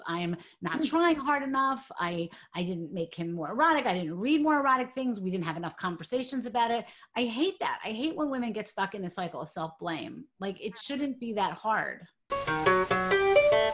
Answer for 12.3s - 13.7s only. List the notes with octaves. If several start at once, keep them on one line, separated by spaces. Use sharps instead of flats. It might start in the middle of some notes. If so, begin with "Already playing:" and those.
C#5
D#3
F#3
F#3
G4
D5
A3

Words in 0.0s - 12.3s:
I'm not hmm. trying hard enough. I i didn't make him more erotic. I didn't read more erotic things. We didn't have enough conversations about it. I hate that. I hate when women get stuck in the cycle of self-blame. Like it shouldn't be that hard